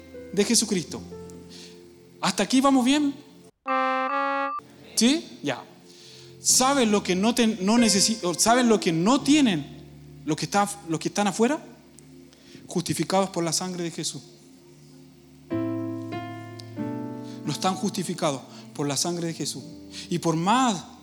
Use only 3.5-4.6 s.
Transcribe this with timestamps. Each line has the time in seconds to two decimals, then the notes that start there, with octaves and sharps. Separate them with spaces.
3.68 C4 D6
4.09 C#4 D6